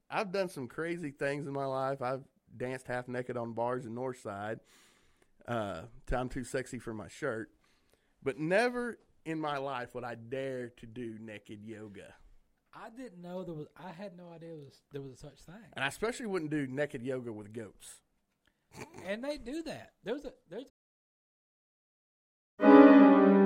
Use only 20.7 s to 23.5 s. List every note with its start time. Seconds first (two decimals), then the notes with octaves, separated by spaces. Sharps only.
22.62 G#3 C#4 D4 B4 D#5
23.01 G3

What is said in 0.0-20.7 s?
I've done some crazy things in my life. I've danced half naked on bars in Northside. Uh, I'm too sexy for my shirt, but never in my life would I dare to do naked yoga, I didn't know there was. I had no idea there was, there was such thing. and I especially wouldn't do naked yoga with goats. And they do that. There's a there's